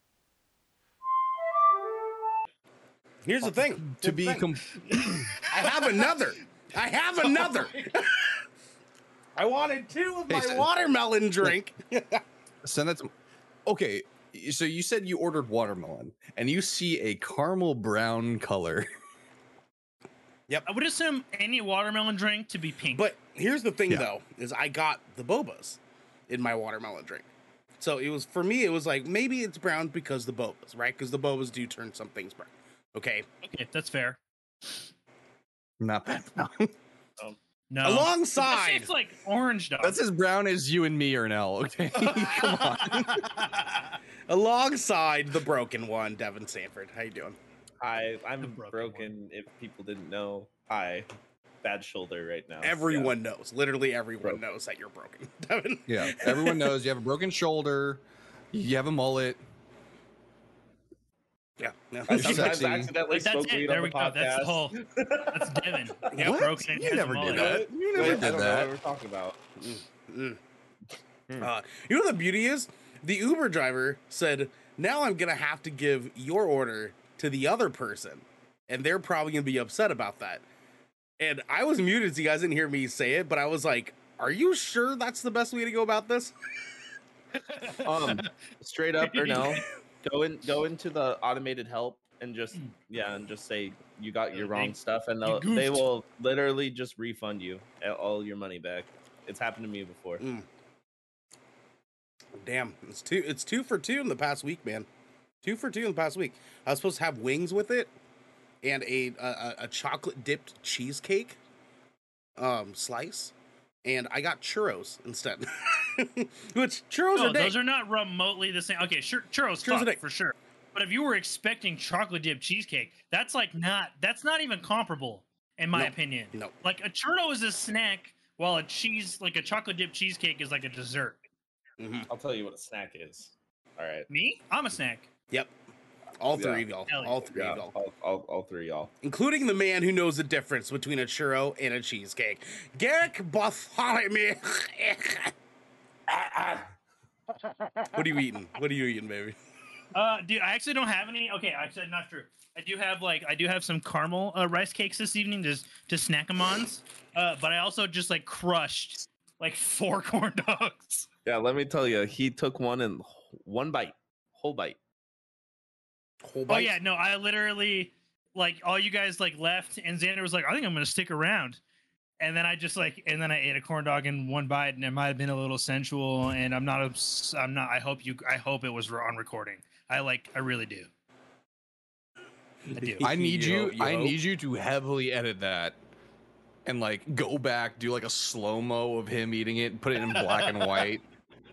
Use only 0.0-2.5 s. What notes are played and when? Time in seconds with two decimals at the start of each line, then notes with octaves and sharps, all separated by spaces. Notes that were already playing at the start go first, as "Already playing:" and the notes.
1.01 C6
1.37 E5
1.53 D6
1.71 G4
1.82 A4
2.19 A5